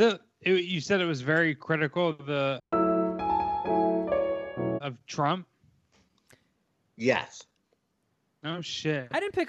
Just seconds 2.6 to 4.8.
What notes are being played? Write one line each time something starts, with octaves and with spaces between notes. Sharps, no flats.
F#3 A3 E4 E6
G#5
A5
G#5
F#3 A3 E4 G#5
D5
C#5
B2 F#3 A3 C#4 E4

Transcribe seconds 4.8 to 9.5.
of Trump. Yes. Oh shit. I didn't pick